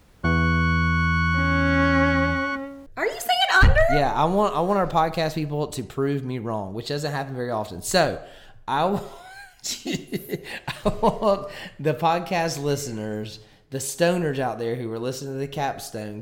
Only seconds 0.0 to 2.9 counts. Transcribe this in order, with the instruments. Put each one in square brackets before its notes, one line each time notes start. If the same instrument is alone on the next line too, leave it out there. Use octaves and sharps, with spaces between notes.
[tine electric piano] E2 E3 [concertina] C#6 F#6
[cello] C#4